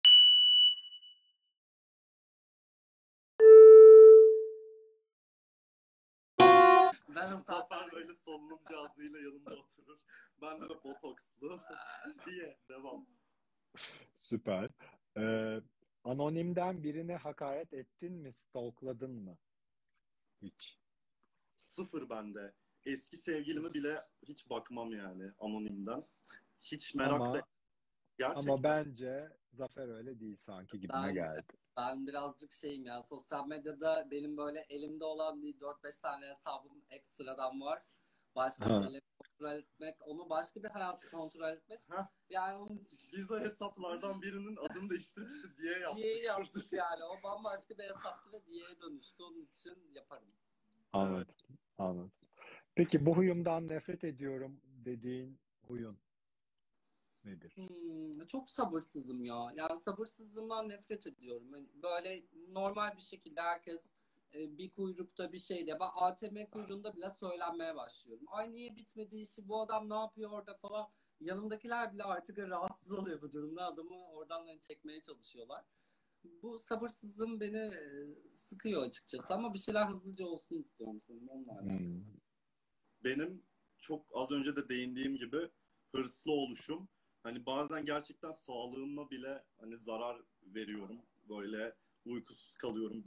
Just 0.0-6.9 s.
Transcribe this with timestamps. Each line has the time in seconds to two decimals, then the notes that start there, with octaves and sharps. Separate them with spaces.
0.05 F#7
3.40 A4
6.40 F4 F#4